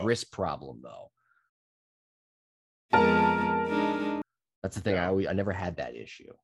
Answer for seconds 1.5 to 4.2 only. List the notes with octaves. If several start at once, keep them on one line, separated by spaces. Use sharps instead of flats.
F2 G#3 B3 A#4 A5
G#3 D4 D#4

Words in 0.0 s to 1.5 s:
wrist problem though.